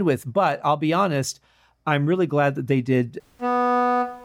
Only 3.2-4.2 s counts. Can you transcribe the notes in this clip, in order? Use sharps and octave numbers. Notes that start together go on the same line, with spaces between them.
B3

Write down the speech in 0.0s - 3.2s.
with. But I'll be honest. I'm really glad that they did